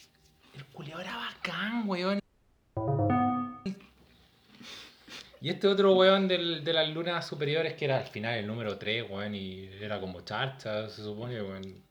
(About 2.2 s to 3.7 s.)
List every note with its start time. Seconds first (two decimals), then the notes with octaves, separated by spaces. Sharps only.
2.77 A2
2.88 C#3
2.99 G#2
3.10 B3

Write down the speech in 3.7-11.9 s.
Y, y este otro weón del- de las lunas superiores, que era al final el número 3, weón, y era como charcha, se supone, weón.